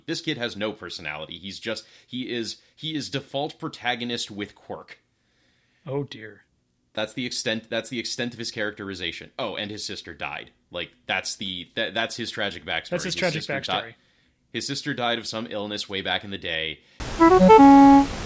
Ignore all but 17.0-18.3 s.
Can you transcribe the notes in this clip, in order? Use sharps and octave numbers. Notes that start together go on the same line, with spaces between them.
E4
F#4
F#3
A4
C#4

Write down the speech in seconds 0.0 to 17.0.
This kid has no personality. He's just he is he is default protagonist with quirk. Oh dear. That's the extent that's the extent of his characterization. Oh, and his sister died. Like that's the that, that's his tragic backstory. That's his tragic backstory. di- his sister died of some illness way back in the day